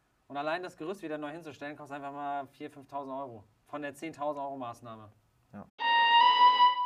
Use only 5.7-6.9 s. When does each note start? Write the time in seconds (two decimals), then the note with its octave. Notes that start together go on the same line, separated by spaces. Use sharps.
5.82 A#5
6.20 B5